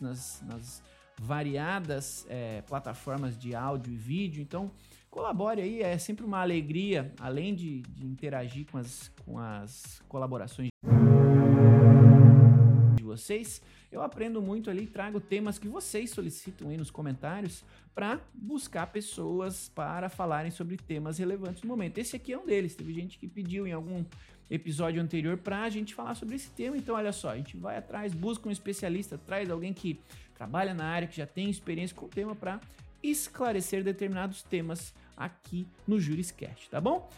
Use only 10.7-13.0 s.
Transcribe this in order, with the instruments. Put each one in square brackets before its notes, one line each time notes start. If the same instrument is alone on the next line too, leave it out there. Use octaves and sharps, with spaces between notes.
[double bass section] A#2 C#3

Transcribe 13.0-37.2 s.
de vocês, eu aprendo muito ali, trago temas que vocês solicitam aí nos comentários para buscar pessoas para falarem sobre temas relevantes no momento. Esse aqui é um deles, teve gente que pediu em algum episódio anterior para a gente falar sobre esse tema, então olha só, a gente vai atrás, busca um especialista, traz alguém que trabalha na área, que já tem experiência com o tema para esclarecer determinados temas aqui no Juriscast, tá bom?